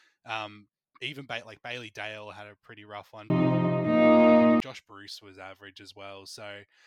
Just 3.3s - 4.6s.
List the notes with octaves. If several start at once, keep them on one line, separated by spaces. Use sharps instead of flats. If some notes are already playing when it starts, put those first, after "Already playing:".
Already playing: C3 F3 D#4
A#2 A#3 D#4